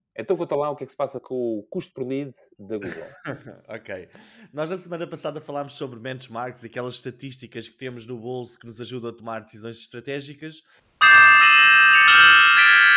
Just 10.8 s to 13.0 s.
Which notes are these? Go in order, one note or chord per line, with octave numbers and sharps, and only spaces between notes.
D6 D#6 G6 A6 C7 E7
E6 A#6 D#7 E7 F#7
A6 C#7 F7
E6 F6 G6 E7 F#7 G7
G#6 A6 B6 D7 G7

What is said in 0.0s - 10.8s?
Então conta lá o que é que se passa com o custo por lead da Google. ok. Nós na semana passada falámos sobre benchmarks, aquelas estatísticas que temos no bolso que nos ajudam a tomar decisões estratégicas.